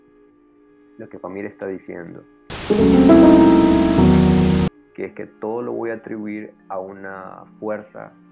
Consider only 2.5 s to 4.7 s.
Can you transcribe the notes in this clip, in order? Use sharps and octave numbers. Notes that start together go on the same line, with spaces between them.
G#3
C#2 C#3 F#3 A3
C4
E4
D#4
D#4
E2 D#3 F#3